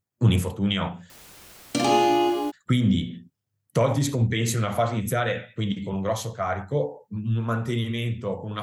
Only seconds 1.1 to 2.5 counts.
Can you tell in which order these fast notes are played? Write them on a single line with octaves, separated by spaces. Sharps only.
D4 F4 G#4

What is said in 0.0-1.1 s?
un infortunio.